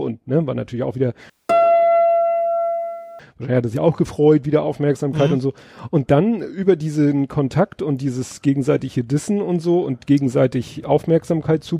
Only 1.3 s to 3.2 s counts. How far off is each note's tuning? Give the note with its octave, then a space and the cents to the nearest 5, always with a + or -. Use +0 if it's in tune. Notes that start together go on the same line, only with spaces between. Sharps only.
E5 +45